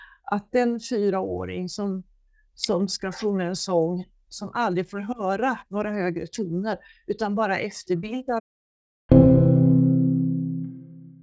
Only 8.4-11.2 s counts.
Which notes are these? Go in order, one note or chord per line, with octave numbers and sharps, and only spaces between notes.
C3 E3 C4